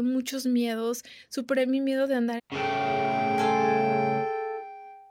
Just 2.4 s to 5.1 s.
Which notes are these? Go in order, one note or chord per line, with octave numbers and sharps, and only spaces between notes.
C#3 A3 G#4 G5
F4 A4 G#5